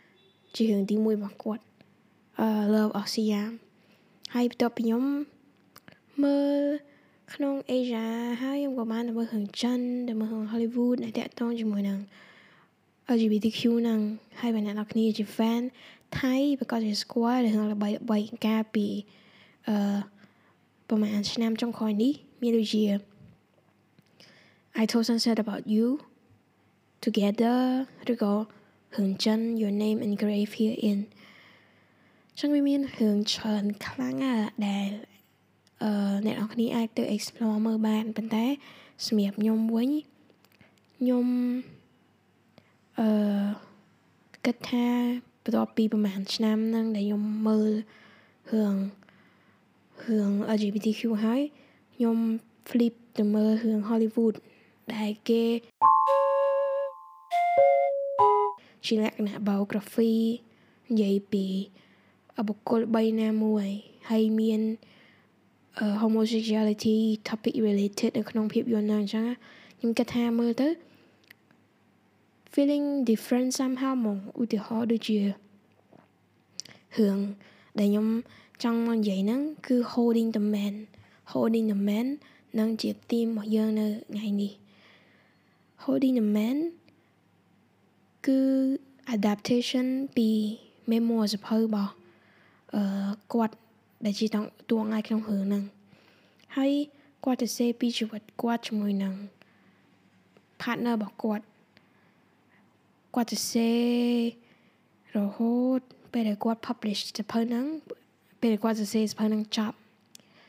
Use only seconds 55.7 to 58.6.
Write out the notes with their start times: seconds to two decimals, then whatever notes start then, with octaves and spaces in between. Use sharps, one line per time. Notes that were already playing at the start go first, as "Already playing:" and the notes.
55.82 A5 C6 C#6
56.07 C#5
57.31 F5
57.58 C#5
58.19 G#4 G#5 B5